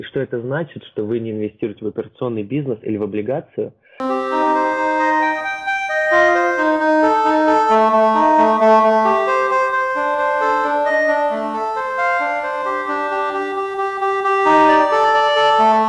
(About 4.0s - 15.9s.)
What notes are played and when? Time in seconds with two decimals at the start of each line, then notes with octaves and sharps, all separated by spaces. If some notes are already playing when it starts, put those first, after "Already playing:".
Already playing: C4
4.09 G4
4.31 D#4
4.55 C5
4.77 D#4
4.99 D#5
5.22 G5
5.44 G5
5.67 G5
5.89 D#5
6.11 F4
6.35 C5
6.57 D#4
6.79 D#4
7.02 A4
7.25 D#4
7.47 A4
7.70 A3
7.93 A3
8.14 D#4
8.38 A3
8.60 A3
8.83 A3
9.05 G4
9.27 C5
9.51 C5
9.73 C5
9.95 D4
10.18 C5
10.41 A4
10.63 D4
10.85 D#5
11.08 D4
11.30 A3
11.53 A4
11.76 C5
11.98 F5
12.20 D4
12.43 C5
12.65 G4
12.88 D4
13.11 G4
13.33 G4
13.56 G4
13.78 G4
14.01 G4
14.24 G4
14.45 D#4
14.68 D5
14.92 A4
15.14 D5
15.36 A4
15.59 A3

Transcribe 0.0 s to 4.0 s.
И что это значит, что вы не инвестируете в операционный бизнес или в облигацию,